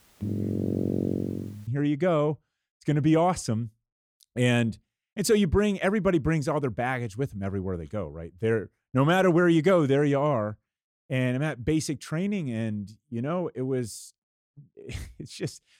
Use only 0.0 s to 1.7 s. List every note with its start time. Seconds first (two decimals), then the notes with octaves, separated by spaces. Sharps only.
0.22 F#1 G#2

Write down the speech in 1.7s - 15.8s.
Here you go. It's going to be awesome. And and so you bring everybody brings all their baggage with them everywhere they go, right? There, no matter where you go, there you are. And I'm at basic training, and you know, it was it's just